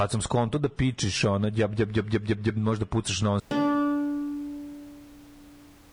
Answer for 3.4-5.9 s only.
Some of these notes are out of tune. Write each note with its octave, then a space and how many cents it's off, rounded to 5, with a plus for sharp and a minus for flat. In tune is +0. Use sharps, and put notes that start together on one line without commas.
D4 -20